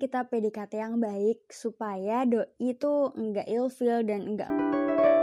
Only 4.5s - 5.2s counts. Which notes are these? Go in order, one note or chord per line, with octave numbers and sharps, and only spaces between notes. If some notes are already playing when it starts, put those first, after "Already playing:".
Already playing: D4 E4 G4
B4
C#5
E5
C#5
D5